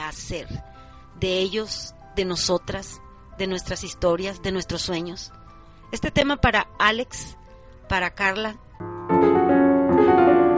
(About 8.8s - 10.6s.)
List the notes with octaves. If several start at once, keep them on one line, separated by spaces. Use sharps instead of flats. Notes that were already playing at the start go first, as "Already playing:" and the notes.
Already playing: G#2 F3
F#2 F3 A4
G#4
F#4
C#4
F2 F3
G#4
F#4
F4
D4